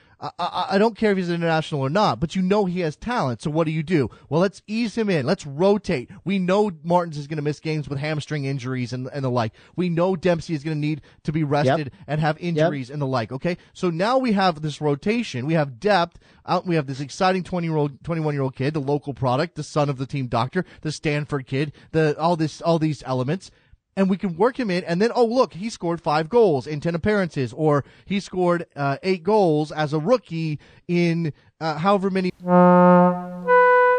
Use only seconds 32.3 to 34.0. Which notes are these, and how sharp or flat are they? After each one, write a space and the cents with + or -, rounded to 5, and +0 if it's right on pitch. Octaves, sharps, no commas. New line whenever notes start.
F3 +40
B4 +10